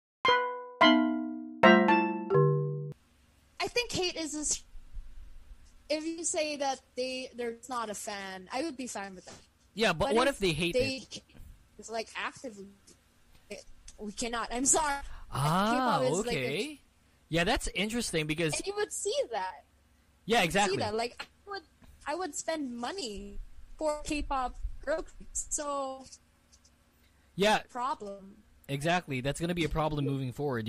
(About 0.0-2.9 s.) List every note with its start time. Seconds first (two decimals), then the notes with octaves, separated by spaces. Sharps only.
0.25 B4 C6
0.81 B3 D#4 E5 F5 B5 C6
1.63 G3 A3 F4 C5 E5 A#5
1.88 E4 A5
2.30 D3 G4